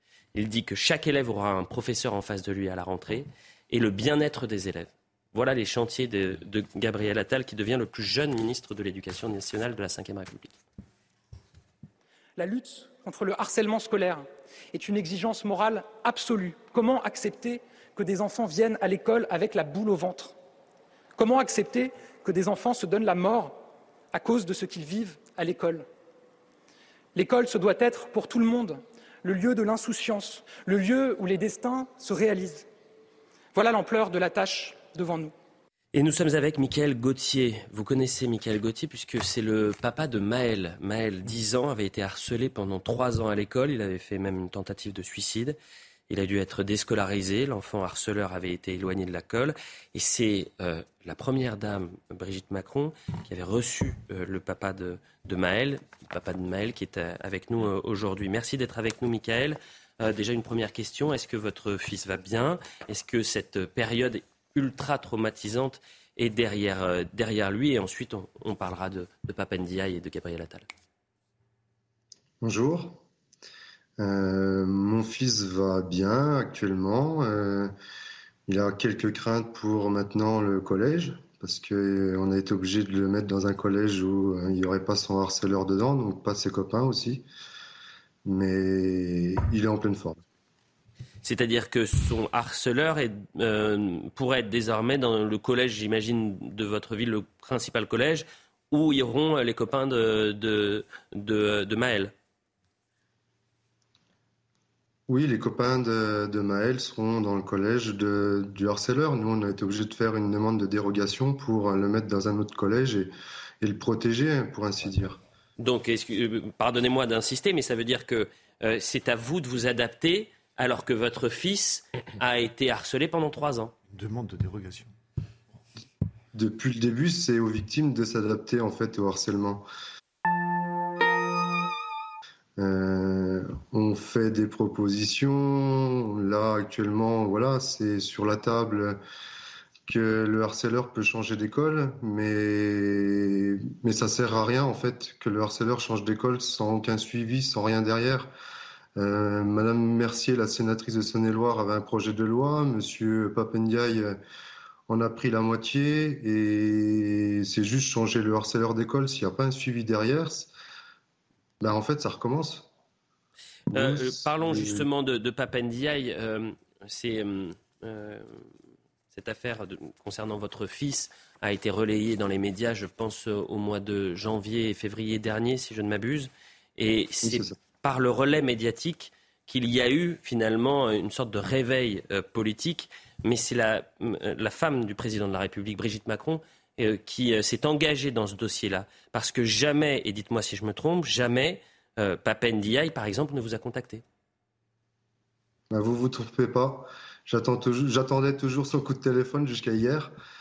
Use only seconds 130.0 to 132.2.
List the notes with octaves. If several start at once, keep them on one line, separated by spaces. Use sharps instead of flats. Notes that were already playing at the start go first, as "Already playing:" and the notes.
F3 A5
A#4 D#6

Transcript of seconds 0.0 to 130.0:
Il dit que chaque élève aura un professeur en face de lui à la rentrée et le bien-être des élèves. Voilà les chantiers de, de Gabriel Attal, qui devient le plus jeune ministre de l'Éducation nationale de la Ve République. La lutte contre le harcèlement scolaire est une exigence morale absolue. Comment accepter que des enfants viennent à l'école avec la boule au ventre? Comment accepter que des enfants se donnent la mort à cause de ce qu'ils vivent à l'école? L'école, ce doit être pour tout le monde le lieu de l'insouciance, le lieu où les destins se réalisent. Voilà l'ampleur de la tâche devant nous. Et nous sommes avec Michael Gauthier. Vous connaissez Michael Gauthier puisque c'est le papa de Maël. Maël, 10 ans, avait été harcelé pendant 3 ans à l'école. Il avait fait même une tentative de suicide. Il a dû être déscolarisé. L'enfant harceleur avait été éloigné de la colle. Et c'est euh, la première dame, Brigitte Macron, qui avait reçu euh, le papa de, de, Maël, le papa de Maël, qui est euh, avec nous aujourd'hui. Merci d'être avec nous, Michael. déjà une première question. Est-ce que votre fils va bien? Est-ce que cette période ultra traumatisante est derrière, derrière lui Et ensuite, on, parlera de, de et de Gabriel Attal. Bonjour. Euh, mon fils va bien actuellement. Euh, il a quelques craintes pour maintenant le collège parce qu'on a été obligé de le mettre dans un collège où euh, il n'y aurait pas son harceleur dedans, donc pas ses copains aussi. Mais il est en pleine forme. C'est-à-dire que son harceleur est, pourrait être désormais dans le collège, j'imagine, de votre ville, le principal collège, où iront les copains de, de, de Maël. Oui, les copains de, de, Maël seront dans le collège de, du harceleur. Nous, on a été obligé de faire une demande de dérogation pour le mettre dans un autre collège et, le protéger, pour ainsi dire. Donc, euh, pardonnez-moi d'insister, mais ça veut dire que euh, c'est à vous de vous adapter alors que votre fils a été harcelé pendant trois ans. demande de dérogation. Depuis le début, c'est aux victimes de s'adapter en fait au harcèlement.